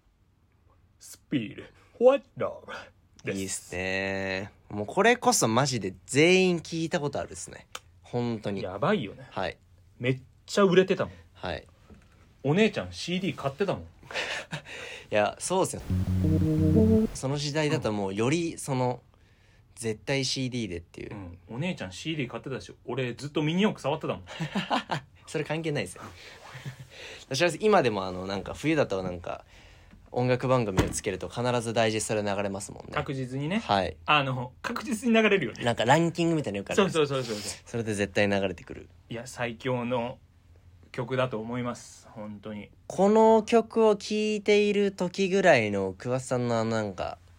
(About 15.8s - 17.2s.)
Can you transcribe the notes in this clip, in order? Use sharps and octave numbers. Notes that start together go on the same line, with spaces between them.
F#2
F#2
D#3
D#3
F#2
A3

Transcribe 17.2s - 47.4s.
その時代だともうよりその、絶対 CD でっていう。うん、お姉ちゃん CD 買ってたし俺ずっとミニ四駆触ってたもん それ関係ないですよ。私は今でもあの、なんか冬だとなんか、音楽番組をつけると必ずダイジェストで流れますもんね。確実にねはい。あの確実に流れるよねなんかランキングみたいなのよくあるかそうそうそうそうそれで絶対流れてくる。いや最強の曲だと思います本当にこの曲を聴いている時ぐらいの桑田さんのなんか、